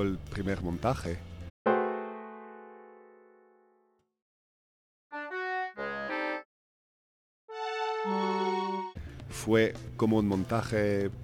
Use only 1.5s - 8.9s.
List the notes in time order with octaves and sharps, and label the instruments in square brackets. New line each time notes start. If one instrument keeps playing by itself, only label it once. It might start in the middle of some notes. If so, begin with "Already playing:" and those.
[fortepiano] A3 F#4 G#4 B4 C5 G5
[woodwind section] D4
F#4
C#2 G#3
G3 C4 D4 D#4 G4 A4
[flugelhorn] A4 [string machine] F#5 A5
[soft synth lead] G3 [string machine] F#4 C#6 [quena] A#5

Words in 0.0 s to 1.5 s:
el primer montaje,